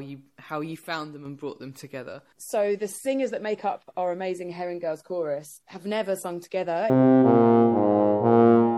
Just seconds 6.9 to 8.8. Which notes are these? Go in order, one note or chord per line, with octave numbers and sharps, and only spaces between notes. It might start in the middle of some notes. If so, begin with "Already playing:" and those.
Already playing: C3
A#2
G#2
A#2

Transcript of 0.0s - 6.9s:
you how you found them and brought them together. So the singers that make up our amazing Herring Girls chorus have never sung together